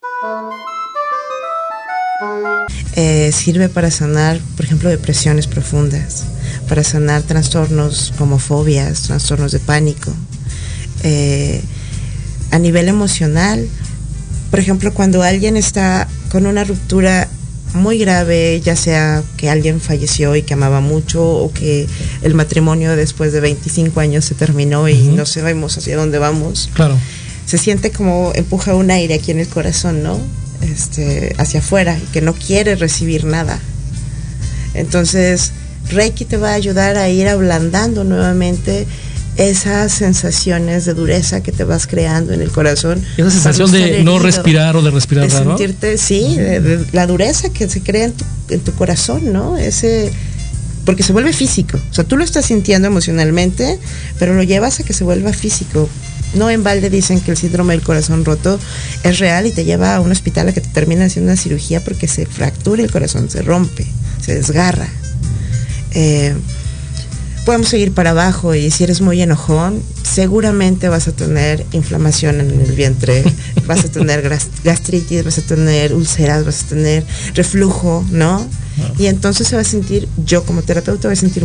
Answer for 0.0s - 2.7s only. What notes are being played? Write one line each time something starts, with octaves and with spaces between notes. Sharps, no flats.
B4
A3
C6
E6
D5
C5
D#6
E5
A5
F#5
G#3
F5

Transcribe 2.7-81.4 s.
Eh, sirve para sanar, por ejemplo, depresiones profundas, para sanar trastornos como fobias, trastornos de pánico. a nivel emocional, por ejemplo, cuando alguien está con una ruptura muy grave, ya sea que alguien falleció y que amaba mucho o que el matrimonio después de 25 años se terminó y no sabemos hacia dónde vamos. Claro. Se siente como empuja un aire aquí en el corazón, ¿no? Este, hacia afuera y que no quiere recibir nada. Entonces, Reiki te va a ayudar a ir ablandando nuevamente esas sensaciones de dureza que te vas creando en el corazón. Esa sensación de no respirar o de respirar de sentirte, sí, de, la dureza que se crea en tu, en tu, corazón, ¿no? Ese porque se vuelve físico. O sea, tú lo estás sintiendo emocionalmente, pero lo llevas a que se vuelva físico. No en balde dicen que el síndrome del corazón roto es real y te lleva a un hospital a que te terminen haciendo una cirugía porque se fractura el corazón, se rompe, se desgarra. Eh, podemos seguir para abajo y si eres muy enojón, seguramente vas a tener inflamación en el vientre, vas a tener gastritis, vas a tener úlceras, vas a tener reflujo, ¿no? Y entonces se va a sentir, yo como terapeuta voy a sentir